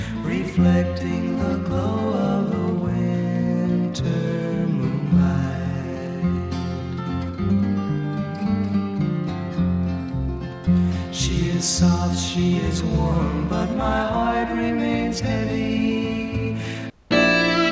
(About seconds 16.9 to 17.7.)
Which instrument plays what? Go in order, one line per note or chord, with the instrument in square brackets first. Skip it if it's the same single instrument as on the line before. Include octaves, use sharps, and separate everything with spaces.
[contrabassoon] A#1 [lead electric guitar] E4 [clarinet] D5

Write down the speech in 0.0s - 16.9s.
reflecting the glow of the winter moonlight. She is soft, she is warm, but my heart remains heavy.